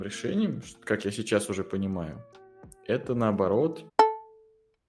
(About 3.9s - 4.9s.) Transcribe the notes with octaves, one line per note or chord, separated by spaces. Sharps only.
A4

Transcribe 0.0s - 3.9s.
решением, как я сейчас уже понимаю. Это наоборот